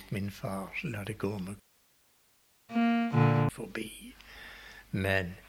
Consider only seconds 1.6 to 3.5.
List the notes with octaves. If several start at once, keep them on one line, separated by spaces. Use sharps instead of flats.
A#3
A#2 D3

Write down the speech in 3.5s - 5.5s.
forbi. Men